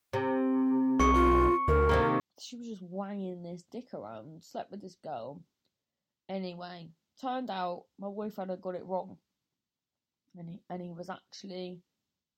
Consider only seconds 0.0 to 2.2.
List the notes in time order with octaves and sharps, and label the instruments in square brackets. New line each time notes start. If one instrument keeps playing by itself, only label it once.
[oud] C3
[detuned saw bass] B1 [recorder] G#4 [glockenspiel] C#6 C#7
[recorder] F4 [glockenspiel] C#6
[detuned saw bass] D2 [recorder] A#4
[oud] C3 D#3 A#3